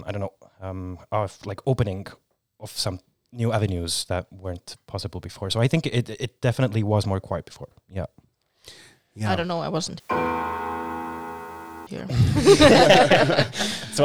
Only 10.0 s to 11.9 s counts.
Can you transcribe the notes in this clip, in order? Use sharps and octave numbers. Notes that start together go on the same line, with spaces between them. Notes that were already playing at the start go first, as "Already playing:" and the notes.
F1 E2 B4 C6 D7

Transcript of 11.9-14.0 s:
here. So